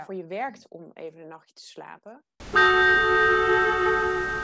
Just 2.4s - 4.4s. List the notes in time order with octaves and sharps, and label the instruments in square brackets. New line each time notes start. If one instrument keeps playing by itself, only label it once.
[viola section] F#4 A4 [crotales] D#6 G6 A#6
[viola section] F#4 A4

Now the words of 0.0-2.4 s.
voor je werkt om even een nachtje te slapen,